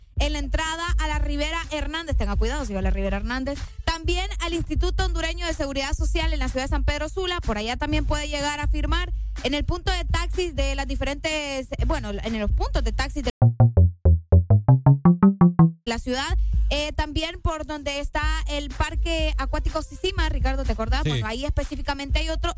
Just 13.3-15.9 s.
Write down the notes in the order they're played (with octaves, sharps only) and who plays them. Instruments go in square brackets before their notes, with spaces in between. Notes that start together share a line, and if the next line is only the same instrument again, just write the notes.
[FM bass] A#2
A#2
F2
E2
F2
G#2
C3
C#3
F3
G3
F3
E3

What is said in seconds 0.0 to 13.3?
en la entrada a la Rivera Hernández. Tenga cuidado si va a la Rivera Hernández. También al Instituto Hondureño de Seguridad Social en la ciudad de San Pedro Sula. Por allá también puede llegar a firmar. En el punto de taxis de las diferentes, bueno, en los puntos de taxis de